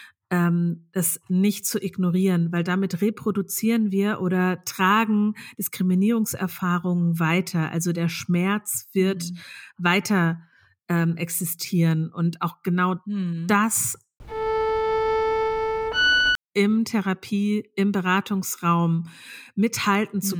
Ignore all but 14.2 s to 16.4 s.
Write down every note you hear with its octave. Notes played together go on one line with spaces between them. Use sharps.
A4
F#6